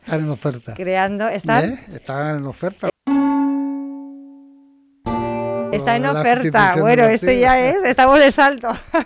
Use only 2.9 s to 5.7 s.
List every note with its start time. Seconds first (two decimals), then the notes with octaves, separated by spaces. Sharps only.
3.07 C#4 F#5 A5
5.06 A#2 D4 G4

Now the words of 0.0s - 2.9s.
Están en oferta. Creando, están, ¿Eh? Están en oferta.